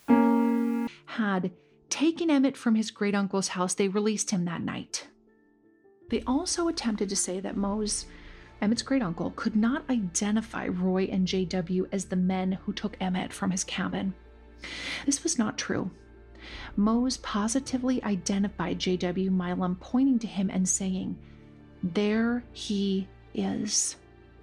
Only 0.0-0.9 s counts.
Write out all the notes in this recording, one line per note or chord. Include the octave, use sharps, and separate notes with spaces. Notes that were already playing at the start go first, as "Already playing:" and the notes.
A#3 C#4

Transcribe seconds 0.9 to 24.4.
had taken Emmett from his great uncle's house, they released him that night. They also attempted to say that Mose, Emmett's great uncle, could not identify Roy and J.W. as the men who took Emmett from his cabin. This was not true. Mose positively identified J.W. Milam, pointing to him and saying, There he is.